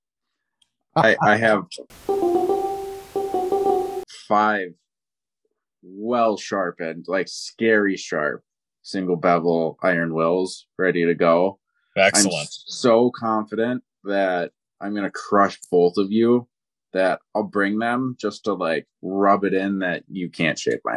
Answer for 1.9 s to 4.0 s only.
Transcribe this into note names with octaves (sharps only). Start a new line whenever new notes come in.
G4
F4
F#4
G4
G4
F#4
G4
G4
F#4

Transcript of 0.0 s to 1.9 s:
I I have